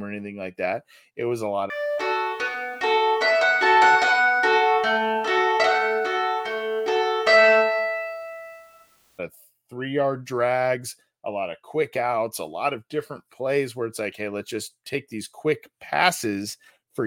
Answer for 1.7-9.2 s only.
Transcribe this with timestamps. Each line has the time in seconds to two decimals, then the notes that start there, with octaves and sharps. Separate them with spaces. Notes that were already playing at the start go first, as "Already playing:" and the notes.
Already playing: D5
1.99 F#4 A4
2.40 B3
2.81 F#4 A4
3.21 B3 E5
3.41 F#5
3.61 F#4 A4 A5
3.82 F#5
4.02 B3 F#5
4.43 F#4 A4
4.84 A3
5.24 F#4 A4
5.60 E5
5.64 A3 F#5
6.05 F#4 A4
6.45 A3
6.86 F#4 A4
7.27 A3 E5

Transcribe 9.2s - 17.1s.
of three yard drags. A lot of quick outs, a lot of different plays where it's like, hey, let's just take these quick passes for